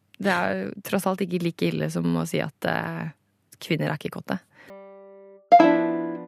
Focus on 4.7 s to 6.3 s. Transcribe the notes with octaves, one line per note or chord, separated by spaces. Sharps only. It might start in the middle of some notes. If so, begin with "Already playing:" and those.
Already playing: G3
F5
F3 B3 D4 E4 E5